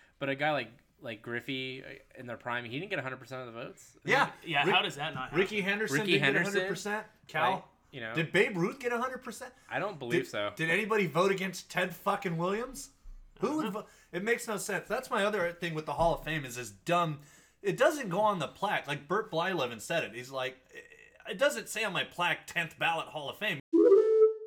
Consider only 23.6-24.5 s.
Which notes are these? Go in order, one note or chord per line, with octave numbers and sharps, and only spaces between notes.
E4
G#4
B4
G4
A4